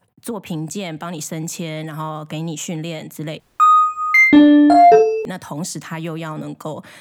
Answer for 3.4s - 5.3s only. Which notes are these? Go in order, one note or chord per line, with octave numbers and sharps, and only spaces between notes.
D#6
C7
D4
F5
A4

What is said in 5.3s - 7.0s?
那同时他又要能够